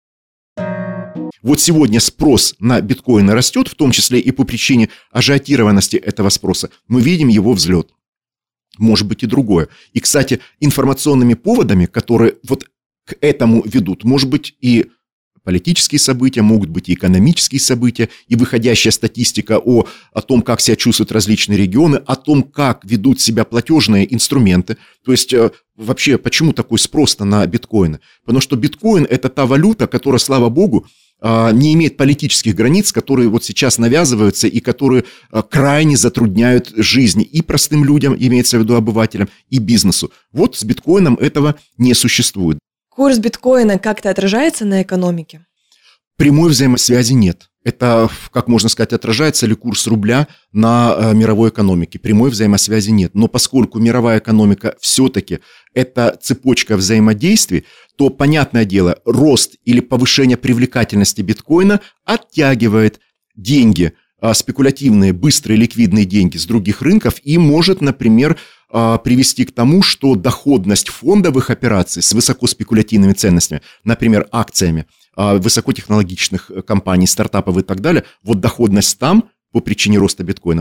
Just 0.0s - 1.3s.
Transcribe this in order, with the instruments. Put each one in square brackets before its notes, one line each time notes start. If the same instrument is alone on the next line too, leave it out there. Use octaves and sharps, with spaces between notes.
[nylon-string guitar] A#2 F3 F#3 [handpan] D#5
[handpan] F3 B3 D#4